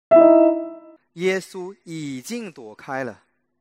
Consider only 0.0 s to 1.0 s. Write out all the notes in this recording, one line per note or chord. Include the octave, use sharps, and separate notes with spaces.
D#4 E4 E5